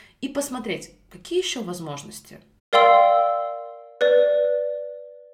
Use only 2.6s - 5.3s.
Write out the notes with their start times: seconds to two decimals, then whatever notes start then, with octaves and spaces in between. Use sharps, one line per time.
2.73 A#4 D5 F5 G5 C6 E6
4.01 B4 D5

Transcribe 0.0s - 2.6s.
И посмотреть, какие еще возможности